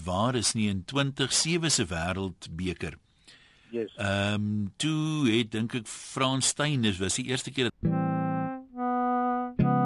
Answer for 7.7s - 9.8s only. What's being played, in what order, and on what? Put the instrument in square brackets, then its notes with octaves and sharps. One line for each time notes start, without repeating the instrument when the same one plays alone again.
[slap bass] A2 E3 G3 [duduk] C4
[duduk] B3
[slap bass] C#3 F3 G#3 [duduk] B3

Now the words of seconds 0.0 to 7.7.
waar is nie in 2007 se wêreldbeker. Yes. Ehm um, toe het dink ek Frans Steyn is was die eerste keer